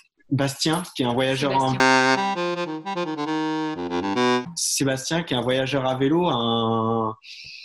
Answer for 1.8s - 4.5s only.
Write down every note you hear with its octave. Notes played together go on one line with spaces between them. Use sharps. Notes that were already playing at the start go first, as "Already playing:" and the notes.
Already playing: C3
G3
F3
F3
D#3
G3
F3
D#3
D3
D#3
F2
F2
G2
B2